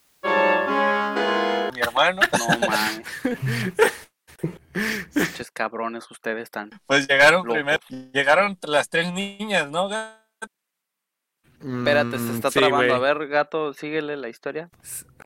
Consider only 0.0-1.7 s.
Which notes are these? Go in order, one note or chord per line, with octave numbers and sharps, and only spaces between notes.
G#2 F#3 G3 F4 C#5 A5
G#3 C#4
G#3 A#3 B3 E4 F4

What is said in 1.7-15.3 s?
mi hermano. no mames. Pinches cabrones ustedes están. Pues llegaron Locos. primero, llegaron las tres niñas, ¿no? Gato? Espérate, se Mm, está sí, trabando. A ver, gato, síguele la historia.